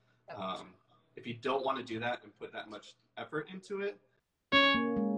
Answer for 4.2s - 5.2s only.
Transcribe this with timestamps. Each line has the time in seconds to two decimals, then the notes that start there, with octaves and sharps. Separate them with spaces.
4.53 C#4 C#5
4.74 A#3
4.97 G#3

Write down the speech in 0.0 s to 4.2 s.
Yep. Um, if you don't want to do that and put that much effort into it,